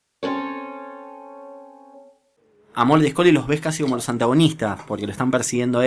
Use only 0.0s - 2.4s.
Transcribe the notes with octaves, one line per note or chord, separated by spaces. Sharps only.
C4 C#4 A4 C#5